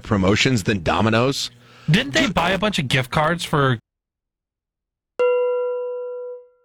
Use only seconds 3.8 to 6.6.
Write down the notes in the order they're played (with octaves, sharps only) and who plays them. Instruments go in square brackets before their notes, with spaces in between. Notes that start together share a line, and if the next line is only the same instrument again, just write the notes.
[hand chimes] B4